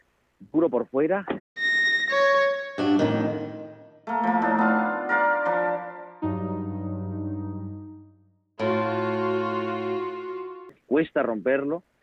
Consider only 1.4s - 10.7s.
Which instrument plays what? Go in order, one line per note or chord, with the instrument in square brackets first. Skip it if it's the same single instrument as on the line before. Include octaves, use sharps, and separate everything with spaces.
[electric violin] A#6
C#5
[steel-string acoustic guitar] G2 D4 F#4
F2 A2 D#3
[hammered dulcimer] A3 A#3
F3 A#3
A2 D4 D#4
B3 F4
A#4 B4 D5 F5
F3 D4
[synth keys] G2 F#3 D#4
[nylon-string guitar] A2 [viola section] F4 F#4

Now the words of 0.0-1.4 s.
puro por fuera,